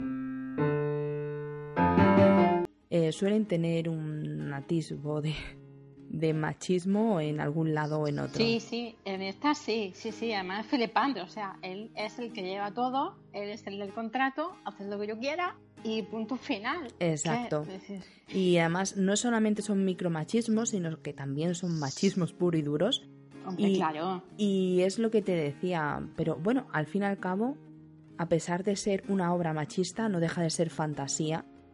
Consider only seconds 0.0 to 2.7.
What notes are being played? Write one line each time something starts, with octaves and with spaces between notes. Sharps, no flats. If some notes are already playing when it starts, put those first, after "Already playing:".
Already playing: C3
D3
F2 F3
G2 G3
G2 G3
F3 F4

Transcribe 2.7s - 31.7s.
eh, suelen tener un atisbo de, de machismo en algún lado o en otro. Sí, sí, en esta sí, sí, sí, además es flipante, o sea, él es el que lleva todo, él es el del contrato, hace lo que yo quiera y punto final. Exacto. Y además no solamente son micromachismos, sino que también son machismos puros y duros. Hombre, y, claro. Y es lo que te decía, pero bueno, al fin y al cabo, a pesar de ser una obra machista, no deja de ser fantasía